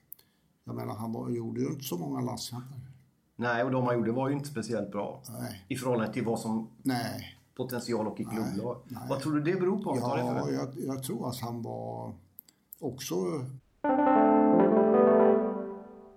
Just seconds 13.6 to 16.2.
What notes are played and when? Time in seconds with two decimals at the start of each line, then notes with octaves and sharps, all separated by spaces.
13.84 D4
13.89 C4
13.98 D4
14.06 C4
14.16 A3
14.53 F3
14.59 G3
14.72 A3
14.77 G3
14.94 B3
15.07 A3
15.19 G3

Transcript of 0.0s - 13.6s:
Jag menar, han var, gjorde ju inte så många landskamper. Nej, och de han gjorde var ju inte speciellt bra. Nej. I förhållande till vad som Nej. potential och i klubblag. nej. Vad tror du det beror på? Ja, jag, jag tror att han var också